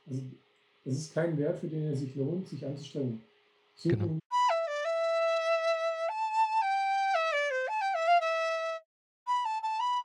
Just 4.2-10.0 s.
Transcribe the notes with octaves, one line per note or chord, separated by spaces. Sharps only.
B5
E5
D5
E5
A5
G5
E5
D5
C5
A5
G5
E5
F5
E5
B5
A5
A5
B5